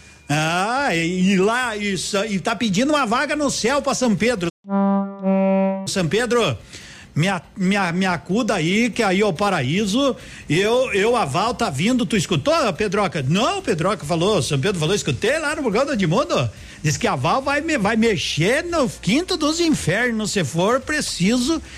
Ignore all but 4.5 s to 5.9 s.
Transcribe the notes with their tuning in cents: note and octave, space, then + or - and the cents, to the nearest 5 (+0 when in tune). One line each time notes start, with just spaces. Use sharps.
G3 +10
G3 -30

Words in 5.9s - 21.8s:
São Pedro, me, me, me acuda aí, que aí é o paraíso. Eu, eu, a Val tá vindo. Tu escutou, Pedroca? Não, Pedroca falou, São Pedro falou, escutei lá no programa de mundo. Diz que a Val vai, me, vai mexer no quinto dos infernos, se for preciso.